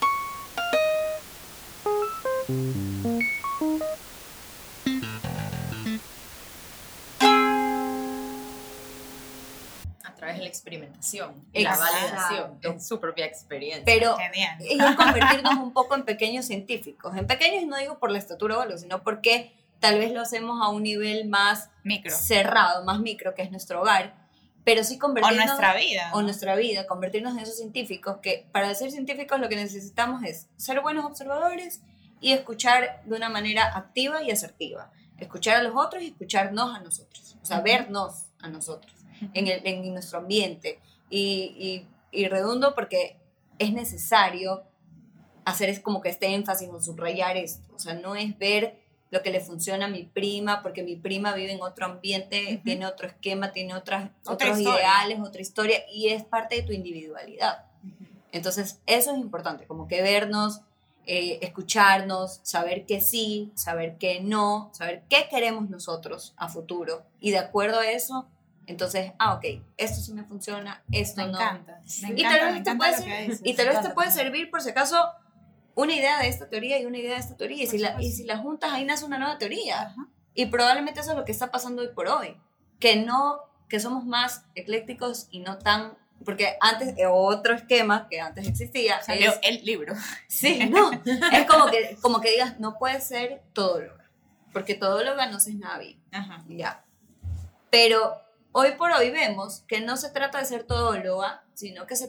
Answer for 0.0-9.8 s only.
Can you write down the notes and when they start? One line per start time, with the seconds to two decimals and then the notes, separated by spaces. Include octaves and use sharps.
0.02 C#6
0.57 F5
0.73 D#5
1.86 G#4
2.02 E6
2.25 C5
2.49 C3
2.75 G2
3.05 A#3
3.21 C#7
3.44 C#6
3.61 D#4
3.81 D#5
4.86 C4
5.02 A2
5.24 E1
5.38 G#1
5.52 E1
5.72 A2
5.86 A3
7.20 C4 G#4 G#5 E6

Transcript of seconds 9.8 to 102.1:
A través de la experimentación y la validación en su propia experiencia. Pero Genial. y es convertirnos un poco en pequeños científicos. En pequeños no digo por la estatura o algo, sino porque tal vez lo hacemos a un nivel más Micro. cerrado, más micro, que es nuestro hogar, pero sí O convertirnos... nuestra vida. o nuestra vida, convertirnos en esos científicos que para ser científicos lo que necesitamos es ser buenos observadores y escuchar de una manera activa y asertiva. Escuchar a los otros y escucharnos a nosotros. O sea, Ujú. vernos a nosotros en, el, en nuestro ambiente. Y, y, y redundo porque es necesario hacer es como que este énfasis o subrayar esto. O sea, no es ver lo que le funciona a mi prima, porque mi prima vive en otro ambiente, tiene otro esquema, tiene otras, Otra otros historia. ideales, otra historia, y es parte de tu individualidad. Entonces, eso es importante, como que vernos, eh, escucharnos, saber que sí, saber que no, saber qué queremos nosotros a futuro. Y de acuerdo a eso, entonces, ah, ok, esto sí me funciona, esto Me no. encanta. Me Y encanta, tal vez te puede ser- dices. Y tal vez te puede servir por si acaso una idea de esta teoría y una idea de esta teoría. Y si, la, y si las juntas, ahí nace una nueva teoría. Ajá. Y probablemente eso es lo que está pasando hoy por hoy. Que no, que somos más eclécticos y no tan... Porque antes, eh, otro esquema que antes existía, Salió es- el libro. Sí, no. Es como que, como que digas, no puede ser todóloga. Porque todóloga no se es nada bien. Ajá. Ya. Pero hoy por hoy vemos que no se trata de ser todóloga, sino que se